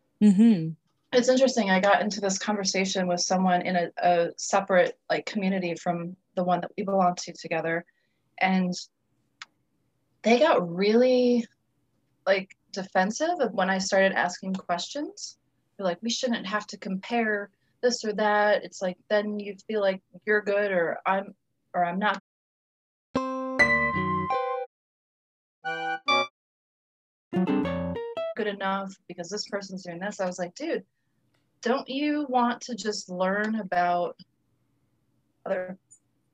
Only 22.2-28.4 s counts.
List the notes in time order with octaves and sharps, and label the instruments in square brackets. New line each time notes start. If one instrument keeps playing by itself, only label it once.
[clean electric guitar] C4 C5
[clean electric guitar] D2 A#3 D5 [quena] C6 [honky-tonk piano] B6
[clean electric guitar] F#2 D#3 F#3
B4 C5 G5
[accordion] E3 G5 F#6
[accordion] B2 C#4 [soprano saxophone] D6
[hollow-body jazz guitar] F#3 F4
G3 C4 D4 G#4 A4
F2 C#5 D5
A#4
E5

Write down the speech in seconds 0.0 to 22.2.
mm-hmm. It's interesting. I got into this conversation with someone in a, a separate like community from the one that we belong to together, and they got really like defensive when I started asking questions. They're like, we shouldn't have to compare this or that. It's like then you feel like you're good or I'm or I'm not